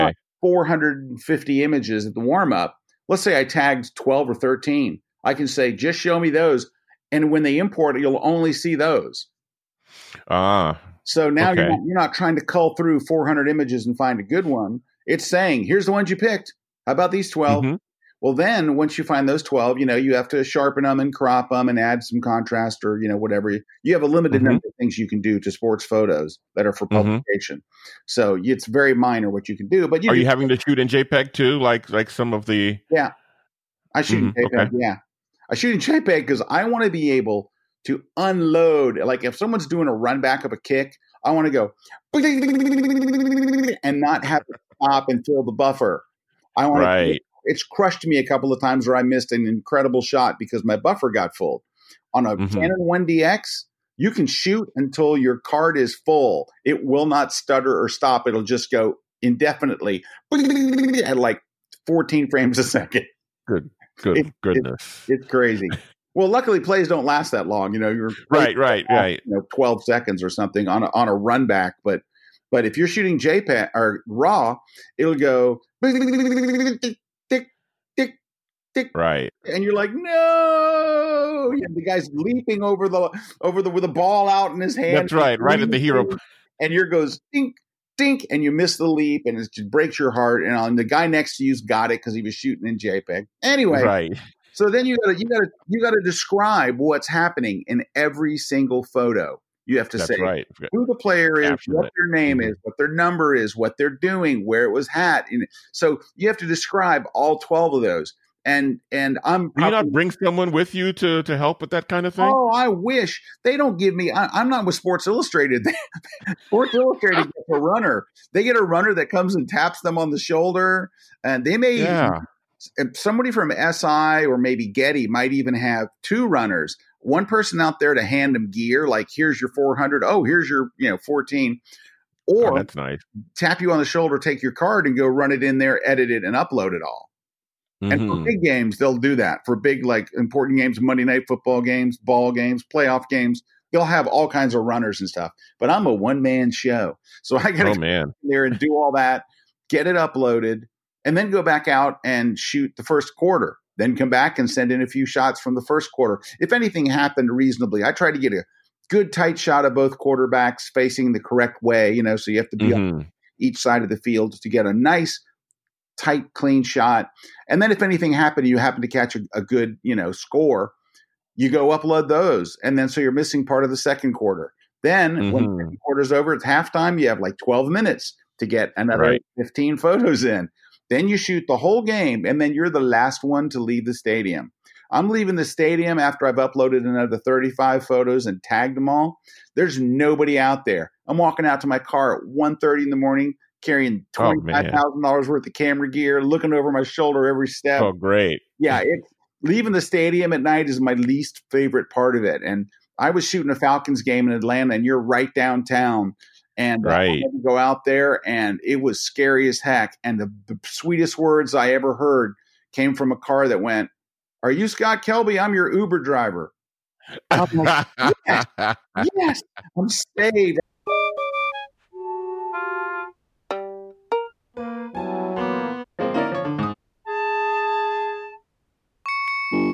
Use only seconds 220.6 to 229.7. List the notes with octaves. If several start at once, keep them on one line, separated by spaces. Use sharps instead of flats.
G#4 D5 D#5 D6
C#5 D6
D6
G#5
F#4 G4 A5
F4
G3
A#4
A#3 B4
F#3 G3 B3 E4 G#5 A5
A#2 E3 A#3 B3 C6 D6
F3 G#3 A#3 C4
A#3 C#4 D#4 E4 A#4 D5
F3 C#5
D3
G#2 D#6
G#4 A5
C#6 C#7
C#7
G1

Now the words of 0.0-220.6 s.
shot 450 images at the warm up, let's say I tagged 12 or 13, I can say just show me those, and when they import it, you'll only see those. Ah. So now okay. you're, not, you're not trying to cull through 400 images and find a good one. It's saying, here's the ones you picked. How about these 12? Mm-hmm. Well, then once you find those 12, you know, you have to sharpen them and crop them and add some contrast or, you know, whatever. You have a limited mm-hmm. number of things you can do to sports photos that are for mm-hmm. publication. Mm-hmm. So it's very minor what you can do. But you are you having to shoot in JPEG too? Like, like some of the. Yeah. I shoot in mm-hmm. JPEG. Okay. Yeah. I shoot in JPEG because I want to be able to unload. Like if someone's doing a run back of a kick, I want to go and not have to stop and fill the buffer. I want right. to it's crushed me a couple of times where I missed an incredible shot because my buffer got full. On a mm-hmm. Canon 1DX, you can shoot until your card is full. It will not stutter or stop. It'll just go indefinitely at like 14 frames a second. Good, good, it, goodness. It, it's crazy. Well, luckily plays don't last that long. You know, you're right, right, right. You know, 12 seconds or something on a, on a run back. But but if you're shooting JPEG or RAW, it'll go tick, right, and you're like, no, and the guy's leaping over the over the with a ball out in his hand. That's right, right at the hero, and your goes dink, dink, and you miss the leap, and it just breaks your heart. And uh, on the guy next to you's got it because he was shooting in JPEG. Anyway, right. So then you gotta you gotta you gotta describe what's happening in every single photo. You have to That's say right. who the player is, what their name mm-hmm. is, what their number is, what they're doing, where it was hat. And so you have to describe all 12 of those. and and I'm. Do you not bring someone with you to to help with that kind of thing? Oh, I wish they don't give me. I, am not with Sports Illustrated. Sports Illustrated gets a runner. They get a runner that comes and taps them on the shoulder, and they may. Yeah. Somebody from SI or maybe Getty might even have two runners. One person out there to hand them gear, like here's your 400. Oh, here's your you know 14 or oh, that's nice. tap you on the shoulder, take your card, and go run it in there, edit it, and upload it all. Mm-hmm. And for mm-hmm. big games, they'll do that. For big, like important games, Monday night football games, ball games, playoff games, they'll have all kinds of runners and stuff. But I'm a one man show. So I got to oh, man. there and do all that, get it uploaded, and then go back out and shoot the first quarter. Then come back and send in a few shots from the first quarter. If anything happened reasonably, I try to get a good tight shot of both quarterbacks facing the correct way, you know, so you have to be mm-hmm. on each side of the field to get a nice tight, clean shot. And then if anything happened, you happen to catch a, a good, you know, score, you go upload those. And then so you're missing part of the second quarter. Then mm-hmm. when the quarter's over, it's halftime, you have like 12 minutes to get another right. 15 photos in. Then you shoot the whole game, and then you're the last one to leave the stadium. I'm leaving the stadium after I've uploaded another 35 photos and tagged them all. There's nobody out there. I'm walking out to my car at 1.30 in the morning, carrying oh, twenty five thousand dollars worth of camera gear, looking over my shoulder every step. Oh, great! Yeah, it's leaving the stadium at night is my least favorite part of it. And I was shooting a Falcons game in Atlanta, and you're right downtown. And right. I go out there, and it was scary as heck. And the, the sweetest words I ever heard came from a car that went, "Are you Scott Kelby? I'm your Uber driver." I'm like, yes, yes, I'm saved.